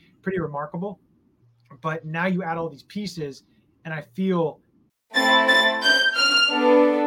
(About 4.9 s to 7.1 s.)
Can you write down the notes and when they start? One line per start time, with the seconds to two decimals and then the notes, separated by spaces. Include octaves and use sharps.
5.15 A3 C4 E4 A6
5.48 A6
5.83 G6
6.16 F6
6.50 B3 D4 A4